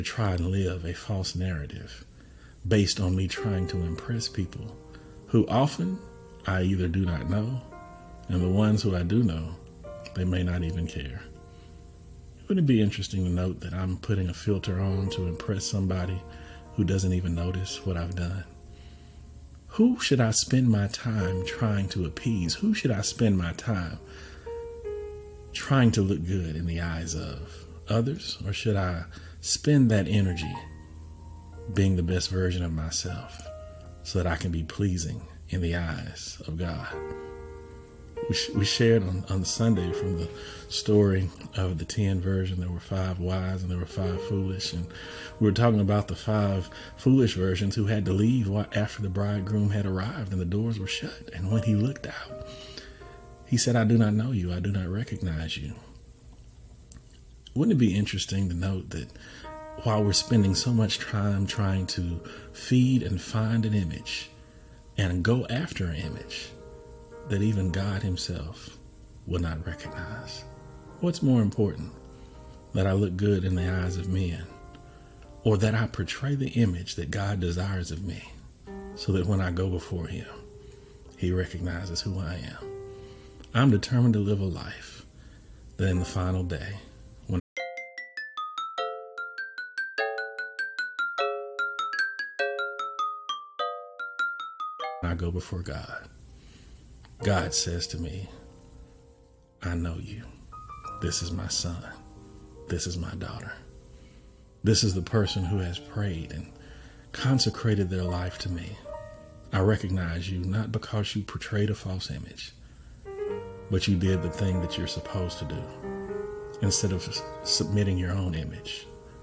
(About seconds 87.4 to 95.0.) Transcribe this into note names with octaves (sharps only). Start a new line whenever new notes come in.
C5 F5 C7
C7
B6
A6
D#6
E6
A4 C5 F5 E6
F6
G6
F#6
G6
A4 C#5 E5 G5 G#6
F#6
F#6
G6
F#6
F6
G#4 C#5 F5 E6
F6
E6
G#6
G6
G#6
G#4 C#5 F5 G6
F6
E6
D#6
D6
B4 D5 F5 D#6
F6
F6
E6
D#6
B4 D#5 G5 D6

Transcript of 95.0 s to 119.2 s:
I go before God, God says to me, I know you. This is my son. This is my daughter. This is the person who has prayed and consecrated their life to me. I recognize you not because you portrayed a false image, but you did the thing that you're supposed to do. Instead of submitting your own image,